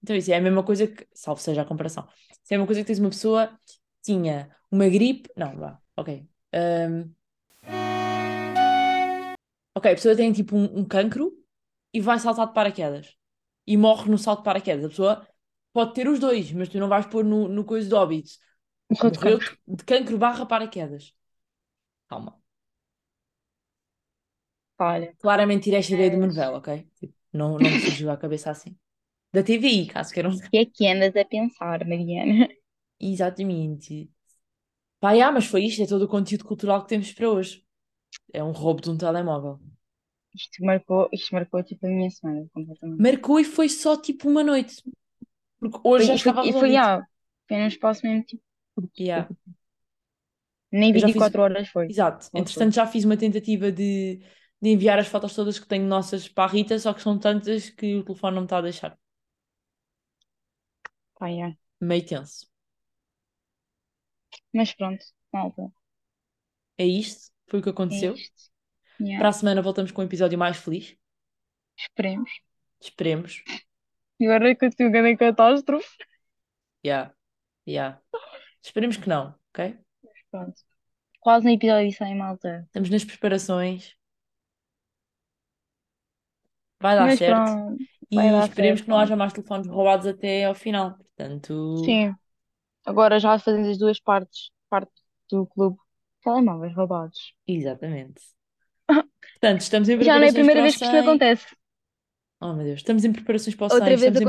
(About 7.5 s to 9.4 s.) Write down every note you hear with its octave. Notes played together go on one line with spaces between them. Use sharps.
A2 D#4 F#4
C#4 F#5
F#4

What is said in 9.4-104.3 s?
ok, a pessoa tem tipo um, um cancro e vai saltar de paraquedas e morre no salto de paraquedas. A pessoa pode ter os dois, mas tu não vais pôr no, no coisa do Hobbit. Morreu de cancro. de cancro barra paraquedas. Calma. Olha, Claramente tirei esta ideia de uma novela, ok? Tipo, não, não me surgiu à cabeça assim. Da TVI, caso queiram. o que é que andas a pensar, Mariana? Exatamente. Pá, yeah, mas foi isto, é todo o conteúdo cultural que temos para hoje. É um roubo de um telemóvel. Isto marcou, isto marcou tipo a minha semana completamente. Marcou e foi só tipo uma noite. Porque hoje já estava e foi, ah, foi num espaço mesmo tipo. Yeah. curto. Nem Eu já fiz- 24 horas foi. Exato. Entretanto, já fiz uma tentativa de, de enviar as fotos todas que tenho nossas para a Rita, só que são tantas que o telefone não me está a deixar. Pá, yeah. Meio tenso. Mas pronto, malta. É isto? Foi o que É aconteceu? isto. Yeah. Para a semana voltamos com um episódio mais feliz. Esperemos. Esperemos. E agora que eu tenho grande catástrofe. Yeah. Yeah. Esperemos que não, ok? Pronto. Quase no episódio sai, malta. Estamos nas preparações. Vai dar Mas certo. pronto. E vai dar esperemos certo, que não haja mais telefones roubados até ao final. Portanto, Sim. Agora já fazemos as duas partes. Parte do clube. Telemóveis roubados. exatamente. Portanto, estamos em Já não é a preparações primeira para o vez que isto 100. acontece. Oh, meu Deus. Estamos em preparações para o Outra 100, vez estamos em aconteceu-me.